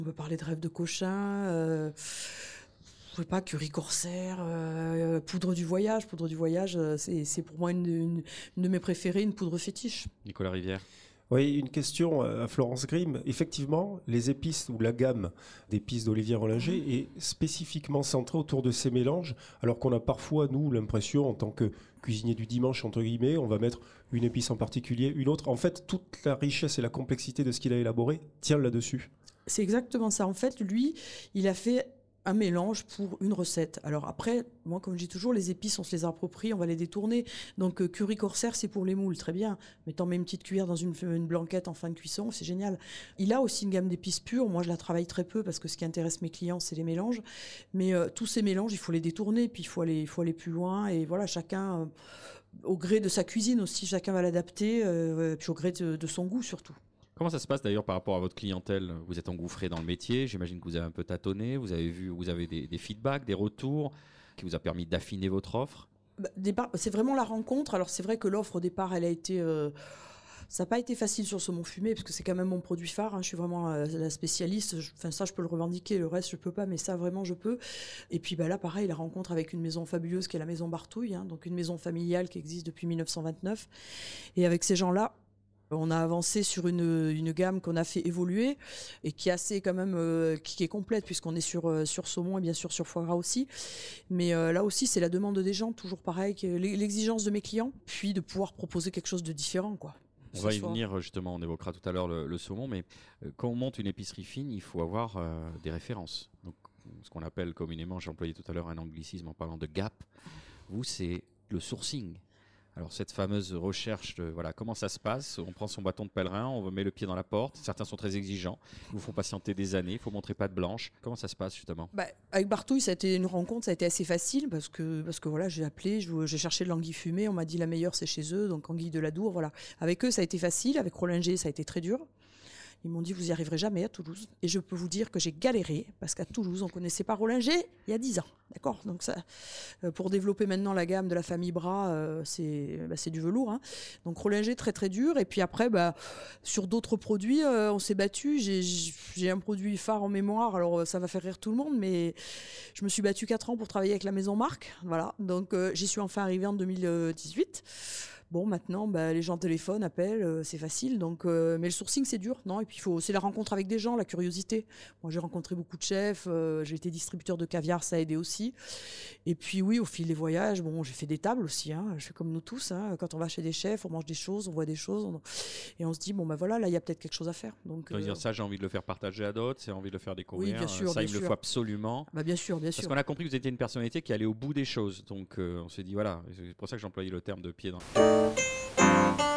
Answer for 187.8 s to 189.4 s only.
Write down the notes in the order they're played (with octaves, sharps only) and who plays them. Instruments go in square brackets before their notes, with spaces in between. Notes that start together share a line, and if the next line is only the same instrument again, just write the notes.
[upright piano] A2 A3 D#4 [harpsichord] D5
[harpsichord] C5
[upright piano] G2 F3 C4 [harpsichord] C5
[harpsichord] D4